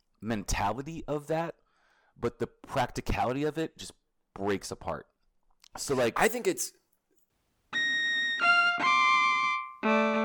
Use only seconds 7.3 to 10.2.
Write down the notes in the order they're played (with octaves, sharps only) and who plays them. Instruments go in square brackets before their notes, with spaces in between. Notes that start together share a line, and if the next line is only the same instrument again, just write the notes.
[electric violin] A#6
F5 F6
C6 D6
A3 D5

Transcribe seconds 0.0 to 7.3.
mentality of that, but the practicality of it just breaks apart. So like I think it's